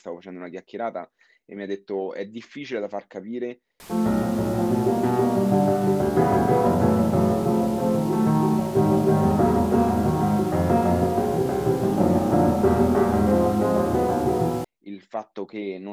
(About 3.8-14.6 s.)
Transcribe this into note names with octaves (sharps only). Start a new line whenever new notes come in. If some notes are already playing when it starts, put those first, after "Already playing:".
F3 A3
B1
A2 F3
B1
A2 F3
B2
G3 A#3
B2
G3 A#3
G2
D3 G3
G2
D3 G3
D2
C#3 E3 G3 B3
D2
C#3 E3 G3 B3
F#1
F#2 C#3 E3 A3
F#1
F#2 C#3 E3 A3
C#2
C#3 F3 A3 C4
C#2
C#3 F3 A3 C4
D#3
F#3 A3
D#3
F#3 A3
A1
G#2 D#3 G3
A1
G#2 D#3 G3
E1
E2 C#3 F#3 A#3
E1
E2 C#3 F#3 A#3
G#2
D#3 F#3
G#2
D#3 F#3
F2
C#3 F#3 A#3
F2
C#3 F#3 A#3
C#2
C3 E3
C#2
C3 E3
G#1
F#2 D3 F3 A#3
G#1
F#2 D3 F3 A#3
E1
E2 B2 G3 A#3
E1
E2 B2 G3 A#3
G#2
F3 G#3 C4
G#2
F3 G#3 C4
D#2
C#3 F#3 B3
D#2
C#3 F#3 B3
E3